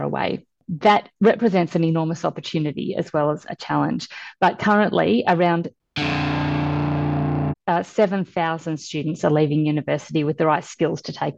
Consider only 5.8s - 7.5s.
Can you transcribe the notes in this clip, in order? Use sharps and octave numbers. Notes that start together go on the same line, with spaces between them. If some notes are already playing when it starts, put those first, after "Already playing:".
F2 D3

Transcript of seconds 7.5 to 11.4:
uh, 7,000 students are leaving university with the right skills to take